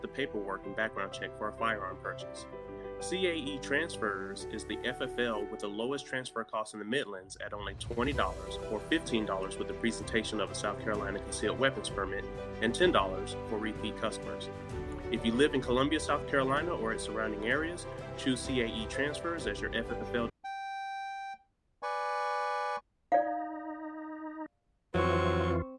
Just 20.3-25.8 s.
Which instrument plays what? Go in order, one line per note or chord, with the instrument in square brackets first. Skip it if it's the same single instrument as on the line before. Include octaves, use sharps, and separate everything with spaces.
[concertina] G5
B4 D5 G#5 C#6
[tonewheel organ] D#4 [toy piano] D5 F5
[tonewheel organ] F2 E3 F4 [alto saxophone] F#3 [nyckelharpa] C4 C#6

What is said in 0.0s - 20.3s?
the paperwork and background check for a firearm purchase. CAE Transfers is the FFL with the lowest transfer cost in the Midlands at only $20 or $15 with the presentation of a South Carolina concealed weapons permit and $10 for repeat customers. If you live in Columbia, South Carolina or its surrounding areas, choose CAE Transfers as your FFL